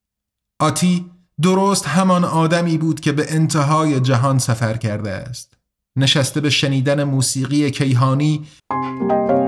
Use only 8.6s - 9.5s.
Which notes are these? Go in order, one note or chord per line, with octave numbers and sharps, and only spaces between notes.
C3 G#5 C6
G3 A#3
D#5 G5
C3 C#5 F5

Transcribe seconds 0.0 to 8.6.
آتی درست همان آدمی بود که به انتهای جهان سفر کرده است نشسته به شنیدن موسیقی کیهانی